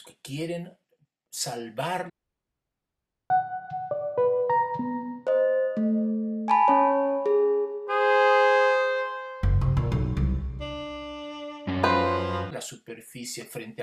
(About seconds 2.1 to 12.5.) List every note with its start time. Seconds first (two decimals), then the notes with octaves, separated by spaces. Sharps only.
3.30 F#5
3.91 D5
4.18 B4
4.50 A#5
4.79 B3
5.27 C5 D#5
5.77 A3
6.48 G#5 A5 B5
6.68 C#4 C#5
7.26 G#4
7.89 G#4 C5
9.43 F#1
9.61 C3
9.77 A#2
9.92 B1
10.17 C2
10.61 D4
11.67 F#2 C#4
11.83 F3 F4 B4 C5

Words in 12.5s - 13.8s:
la superficie frente